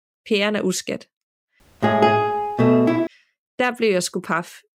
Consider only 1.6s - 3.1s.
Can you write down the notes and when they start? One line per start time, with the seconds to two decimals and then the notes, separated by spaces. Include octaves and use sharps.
1.82 A2 G#3 G#4
2.02 G#4
2.59 B2 A3
2.87 E4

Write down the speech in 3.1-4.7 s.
Der blev jeg sgu paf,